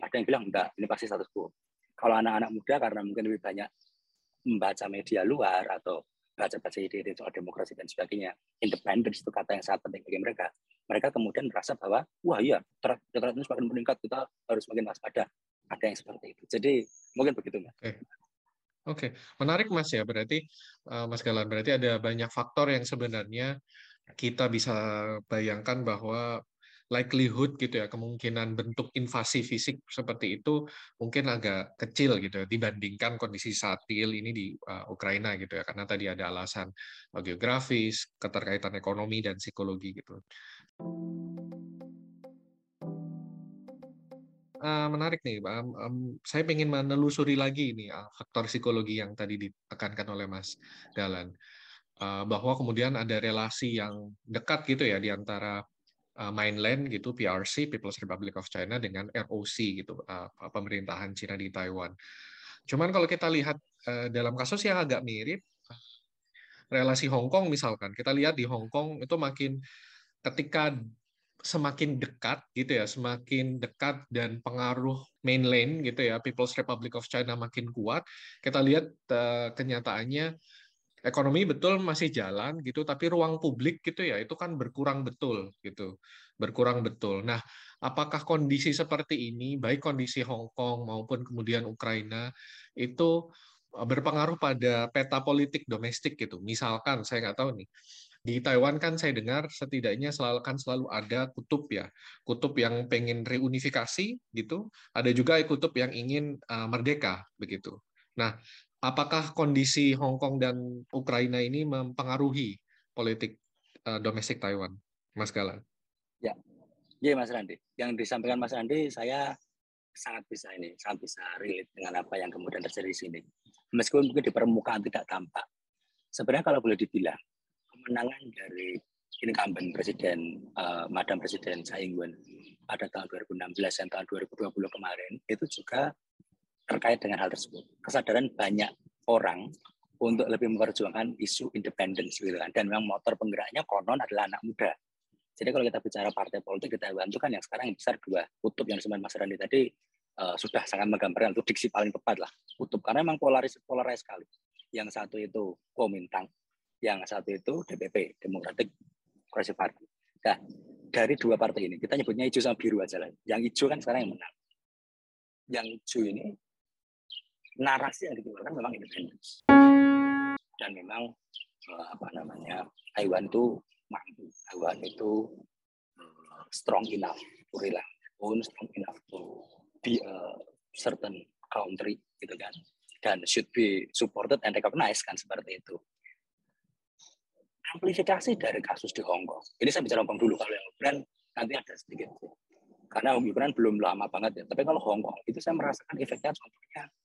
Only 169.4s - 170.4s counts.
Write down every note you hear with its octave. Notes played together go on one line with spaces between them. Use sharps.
C#4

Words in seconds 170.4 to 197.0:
dan memang uh, apa namanya Taiwan itu mampu Taiwan itu uh, strong enough to rely on strong enough to be a certain country gitu kan dan should be supported and recognized kan seperti itu amplifikasi dari kasus di Hong Kong. Ini saya bicara Hong Kong dulu, kalau yang Ukraine nanti ada sedikit. Karena Ukraine belum lama banget ya. Tapi kalau Hong Kong, itu saya merasakan efeknya contohnya